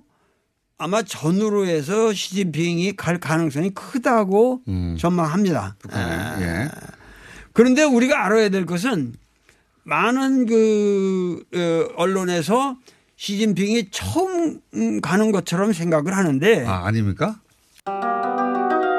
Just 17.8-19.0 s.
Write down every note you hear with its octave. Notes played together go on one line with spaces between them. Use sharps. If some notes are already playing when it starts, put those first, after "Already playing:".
G3
A#3
B3
G4
F#4
D#4
F5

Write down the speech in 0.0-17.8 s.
아마 전후로 해서 시진핑이 갈 가능성이 크다고 전망합니다. 에, 예. 그런데 우리가 알아야 될 것은 많은 그 어, 언론에서 시진핑이 처음 음, 가는 것처럼 생각을 하는데 아, 아닙니까?